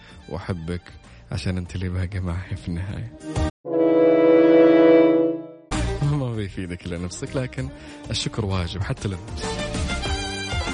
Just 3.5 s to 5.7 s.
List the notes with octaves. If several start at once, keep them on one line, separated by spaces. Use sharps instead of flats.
C#3 E3 D#4 E4 B4